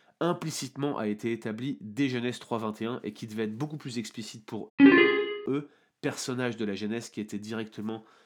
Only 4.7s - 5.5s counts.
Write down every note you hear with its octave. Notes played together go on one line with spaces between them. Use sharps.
C#4
G4
F4
G#4